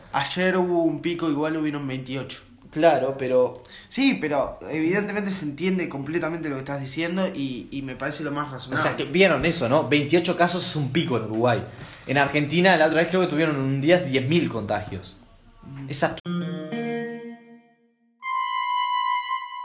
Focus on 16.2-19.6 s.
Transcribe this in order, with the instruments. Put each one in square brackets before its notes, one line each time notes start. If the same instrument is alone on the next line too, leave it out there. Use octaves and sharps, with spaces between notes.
[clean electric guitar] F3
D#3
A#3
[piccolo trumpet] B5 [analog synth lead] C6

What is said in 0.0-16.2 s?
Ayer hubo un pico, igual hubieron 28. Claro, pero... Sí, pero evidentemente se entiende completamente lo que estás diciendo y, y me parece lo más razonable. O sea, que vieron eso, ¿no? 28 casos es un pico en Uruguay. En Argentina la otra vez creo que tuvieron un día 10.000 contagios. Es,